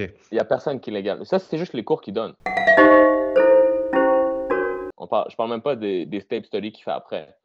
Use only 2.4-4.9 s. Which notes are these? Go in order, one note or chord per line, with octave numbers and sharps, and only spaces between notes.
F#5
F5
E5
D#4 G4 C5 D#5
E4 A4 C5
C#4 E4 G4 C5
D4 F#4 A#4 C#5